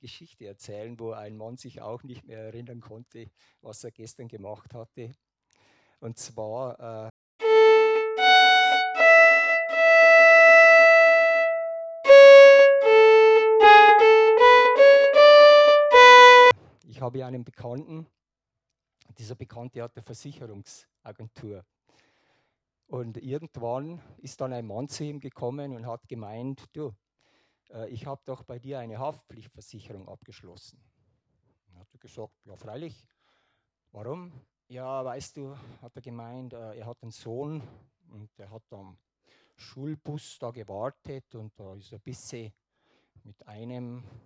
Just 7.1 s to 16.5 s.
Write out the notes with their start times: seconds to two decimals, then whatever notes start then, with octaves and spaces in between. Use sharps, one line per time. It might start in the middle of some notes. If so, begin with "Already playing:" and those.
7.43 A4
8.20 F#5
8.97 E5
9.75 E5
12.06 C#5
12.84 A4
13.62 G#4
14.00 A4
14.38 B4
14.77 C#5
15.15 D5
15.93 B4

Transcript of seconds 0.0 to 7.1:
Geschichte erzählen, wo ein Mann sich auch nicht mehr erinnern konnte, was er gestern gemacht hatte. Und zwar,